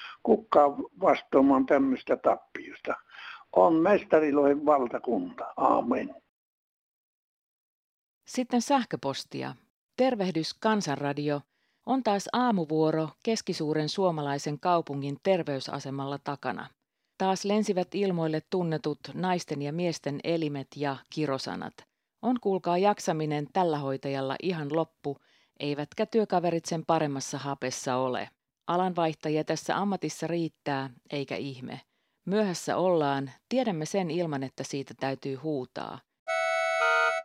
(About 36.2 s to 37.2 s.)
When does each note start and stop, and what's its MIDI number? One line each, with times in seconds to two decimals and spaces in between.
36.28 37.18 76
36.28 37.18 78
36.81 37.08 70
36.81 37.08 87
36.81 37.08 90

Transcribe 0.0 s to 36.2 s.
kukaan vastaamaan tämmöistä tappiosta. On mestarilojen valtakunta. Aamen. Sitten sähköpostia. Tervehdys Kansanradio. On taas aamuvuoro keskisuuren suomalaisen kaupungin terveysasemalla takana. Taas lensivät ilmoille tunnetut naisten ja miesten elimet ja kirosanat. On kuulkaa jaksaminen tällä hoitajalla ihan loppu– eivätkä työkaverit sen paremmassa hapessa ole. Alanvaihtajia tässä ammatissa riittää, eikä ihme. Myöhässä ollaan, tiedämme sen ilman, että siitä täytyy huutaa.